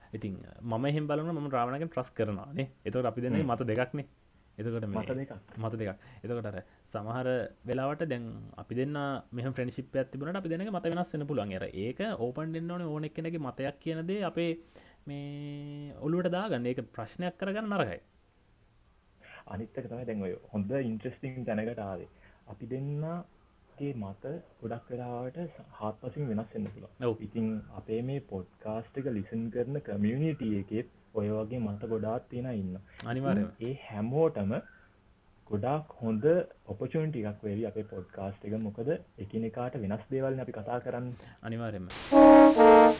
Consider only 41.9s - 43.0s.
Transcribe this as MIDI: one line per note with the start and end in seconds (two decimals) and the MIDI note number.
42.13 42.47 61
42.13 42.47 63
42.56 42.88 58
42.56 42.88 63
42.56 42.88 69